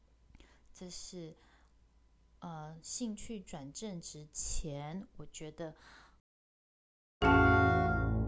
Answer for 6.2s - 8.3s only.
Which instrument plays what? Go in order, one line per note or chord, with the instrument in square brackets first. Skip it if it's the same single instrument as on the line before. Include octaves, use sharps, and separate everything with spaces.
[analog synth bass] A1 [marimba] F2 C#4 [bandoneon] F#4 F5 [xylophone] G#4 A5